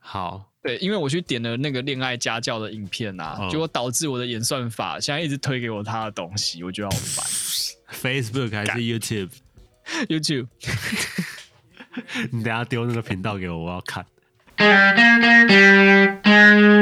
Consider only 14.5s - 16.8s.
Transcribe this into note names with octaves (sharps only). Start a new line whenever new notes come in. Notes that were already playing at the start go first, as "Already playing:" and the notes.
G#3
G3
A#3
A#3
G3
G#3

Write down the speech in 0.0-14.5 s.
好，对，因为我去点了那个恋爱家教的影片啊，结果导致我的演算法现在一直推给我他的东西，我觉得好烦。Facebook 还是 YouTube？YouTube。你等下丢那个频道给我，我要看。